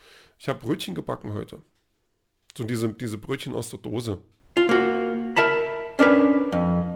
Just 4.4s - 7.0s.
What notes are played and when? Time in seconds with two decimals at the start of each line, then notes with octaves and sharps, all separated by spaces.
4.57 F4
4.69 A#3 F#4
5.36 A#4 E5 A5 B5
5.99 C#4 D4 A#4 B4
6.52 F2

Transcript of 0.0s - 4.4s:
Ich habe Brötchen gebacken heute. So diese, diese Brötchen aus der Dose.